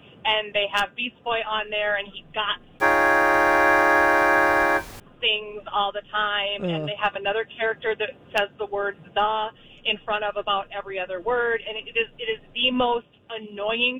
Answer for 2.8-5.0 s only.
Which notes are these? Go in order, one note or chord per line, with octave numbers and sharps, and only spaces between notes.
D#4 F4 G#4 C#5 G5